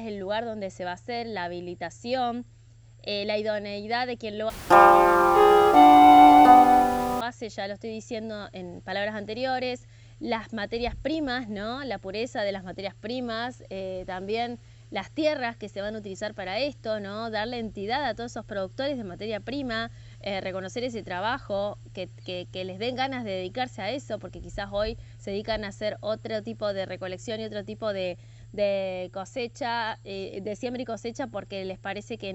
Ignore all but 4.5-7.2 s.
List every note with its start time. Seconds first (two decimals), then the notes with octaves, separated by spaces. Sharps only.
4.70 F3 G3
5.35 G#4
5.74 D4 F#5
6.45 B3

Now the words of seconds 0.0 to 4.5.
es el lugar donde se va a hacer, la habilitación, eh, la idoneidad de quien lo